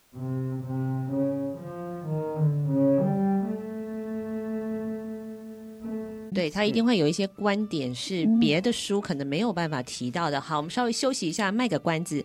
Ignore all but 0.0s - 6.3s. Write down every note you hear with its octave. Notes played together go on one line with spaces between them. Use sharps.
C3
C3
C#3
F3
D#3
D3
C#3
G3
A3
A3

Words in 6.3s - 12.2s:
对，他一定会有一些观点是别的书可能没有办法提到的。好，我们稍微休息一下，卖个关子。